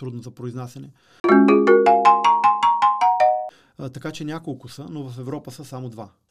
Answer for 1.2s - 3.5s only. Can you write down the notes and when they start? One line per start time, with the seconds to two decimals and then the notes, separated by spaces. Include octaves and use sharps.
1.24 F4
1.29 G#3 C#4 F#4
1.48 F4 G#4
1.67 F#4 A#4
1.86 F5 G#5
2.05 G#5 C6
2.24 A#5 C#6
2.44 G#5 C6
2.63 A#5 C#6
2.82 G#5 C6
3.01 F#5 A#5
3.20 D#5 F#5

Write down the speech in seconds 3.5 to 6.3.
А, така че няколко са, но в Европа са само два.